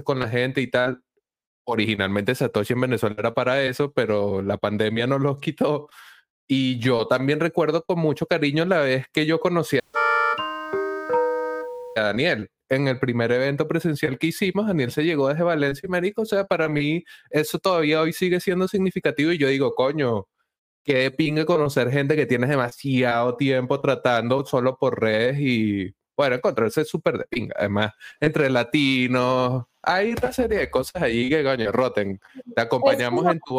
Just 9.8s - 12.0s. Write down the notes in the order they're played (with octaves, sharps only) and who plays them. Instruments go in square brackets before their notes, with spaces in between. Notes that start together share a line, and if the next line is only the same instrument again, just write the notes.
[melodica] A4 A#4 D5
[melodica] D#4 [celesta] C6 F7
[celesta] G4
B4 A#5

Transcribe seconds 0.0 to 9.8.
con la gente y tal, originalmente Satoshi en Venezuela era para eso, pero la pandemia nos lo quitó. Y yo también recuerdo con mucho cariño la vez que yo conocí